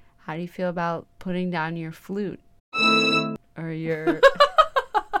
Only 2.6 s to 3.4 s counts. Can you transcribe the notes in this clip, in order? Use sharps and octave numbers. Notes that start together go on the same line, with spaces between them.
D#3 A3 C4 E4 E6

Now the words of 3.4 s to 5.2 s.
or your